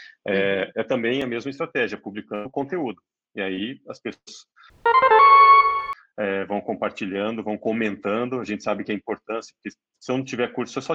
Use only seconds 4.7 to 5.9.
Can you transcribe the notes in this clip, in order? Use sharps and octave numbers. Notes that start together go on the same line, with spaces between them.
A#4
C6
C5
A4
C#6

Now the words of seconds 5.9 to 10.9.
é, vão compartilhando, vão comentando. A gente sabe que é importância, porque se eu não tiver curso, se eu só